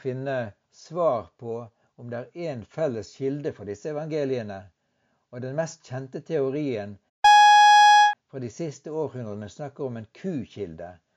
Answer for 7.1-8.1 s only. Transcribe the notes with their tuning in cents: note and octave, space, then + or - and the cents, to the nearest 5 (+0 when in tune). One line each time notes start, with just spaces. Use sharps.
G#5 +5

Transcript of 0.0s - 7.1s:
finne svar på om det er én felles kilde for disse evangeliene, og den mest kjente teorien